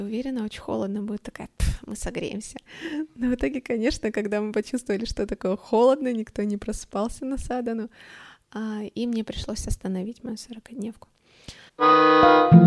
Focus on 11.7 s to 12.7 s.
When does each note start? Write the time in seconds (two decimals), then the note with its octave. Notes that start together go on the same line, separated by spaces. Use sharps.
11.81 D#3 B4 D#6
12.23 F5
12.52 E3 F3 A3